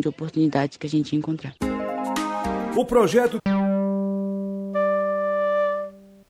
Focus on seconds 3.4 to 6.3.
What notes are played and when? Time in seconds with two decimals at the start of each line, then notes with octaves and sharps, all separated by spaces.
3.46 G3
4.75 D5